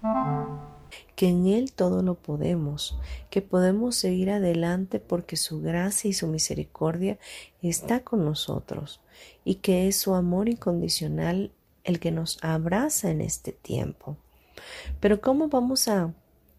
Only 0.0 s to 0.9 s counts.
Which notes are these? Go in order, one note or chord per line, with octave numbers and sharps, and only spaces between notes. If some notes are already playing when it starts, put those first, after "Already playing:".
A3
C4
D3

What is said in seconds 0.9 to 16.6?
que en Él todo lo podemos, que podemos seguir adelante porque su gracia y su misericordia está con nosotros y que es su amor incondicional el que nos abraza en este tiempo. Pero ¿cómo vamos a